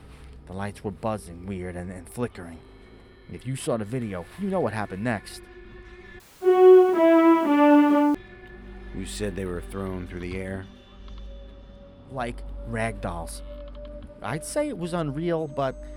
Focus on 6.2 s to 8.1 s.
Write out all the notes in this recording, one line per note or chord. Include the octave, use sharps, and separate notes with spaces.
F#4
E4
D4